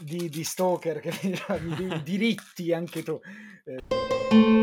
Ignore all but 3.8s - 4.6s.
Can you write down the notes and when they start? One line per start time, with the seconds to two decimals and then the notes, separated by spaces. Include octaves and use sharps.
3.91 C5
4.11 C5
4.31 A3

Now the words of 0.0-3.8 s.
di, di Stoker che mi diceva diritti anche tu. Eh,